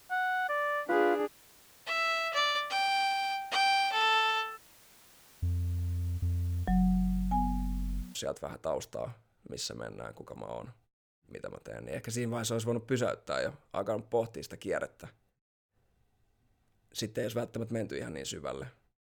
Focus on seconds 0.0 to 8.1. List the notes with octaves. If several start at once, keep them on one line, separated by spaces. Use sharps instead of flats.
F#5
D5
D4 F4 G#4 B4
E5
D5
G5
G5
A4
F2
F2
F#1 F#3
B3 G#5